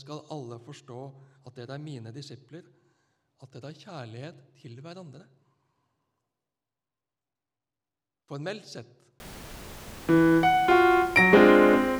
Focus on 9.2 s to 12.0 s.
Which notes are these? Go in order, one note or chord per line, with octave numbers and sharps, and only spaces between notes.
E3
F#5
F4 F#4
F#3 A#6 D7
G#3 C4 D4 F4
C4